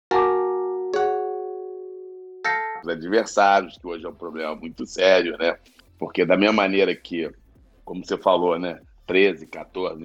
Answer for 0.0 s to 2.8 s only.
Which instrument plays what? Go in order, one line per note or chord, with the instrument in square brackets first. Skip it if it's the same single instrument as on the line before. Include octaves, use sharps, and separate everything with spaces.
[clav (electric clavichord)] A#3 A#4 A5 [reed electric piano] F#4 [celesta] G#5 D6
[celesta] G#4 [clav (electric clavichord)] C#5 F#5
[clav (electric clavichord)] A4 F5 [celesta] G6 A#6 C#7